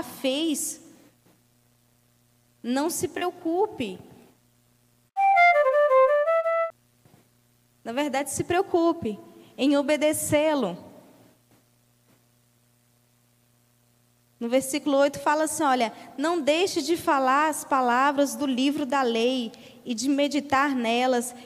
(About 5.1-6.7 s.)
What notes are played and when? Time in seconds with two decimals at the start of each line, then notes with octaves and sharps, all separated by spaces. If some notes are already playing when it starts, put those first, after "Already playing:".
5.17 G5
5.35 F5
5.54 D5
5.64 C5
5.72 D5
5.89 C5
6.08 D5
6.26 E5
6.44 E5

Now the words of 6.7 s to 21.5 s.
Na verdade, se preocupe em obedecê-lo. No versículo 8 fala assim: olha, não deixe de falar as palavras do livro da lei e de meditar nelas